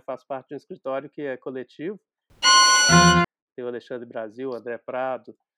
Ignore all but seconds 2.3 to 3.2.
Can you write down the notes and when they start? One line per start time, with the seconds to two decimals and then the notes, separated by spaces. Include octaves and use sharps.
2.44 C6 F#6
2.89 E2 F3 F4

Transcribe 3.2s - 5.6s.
tem o Alexandre Brasil, o André Prado,